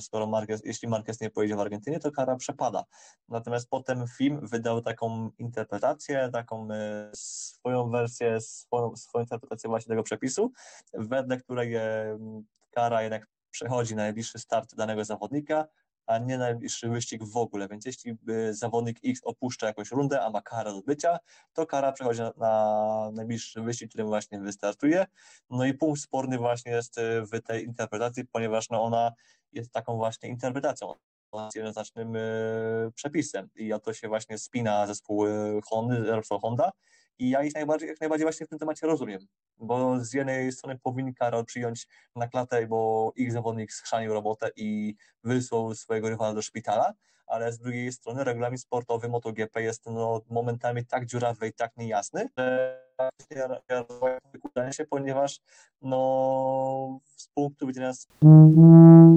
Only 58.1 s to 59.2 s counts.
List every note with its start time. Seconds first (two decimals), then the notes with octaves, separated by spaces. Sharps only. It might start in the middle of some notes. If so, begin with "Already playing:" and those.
58.23 D#3
58.56 E3